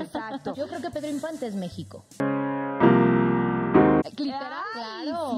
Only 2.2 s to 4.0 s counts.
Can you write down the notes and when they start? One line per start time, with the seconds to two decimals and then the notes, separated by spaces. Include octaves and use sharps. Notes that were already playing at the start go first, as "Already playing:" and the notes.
Already playing: C#3 G#3 C#4 C5
2.80 C2 C3 F3 A#3
3.74 D#2 D#3 G#3 C4 F#4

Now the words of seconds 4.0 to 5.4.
Literal, Ay, claro.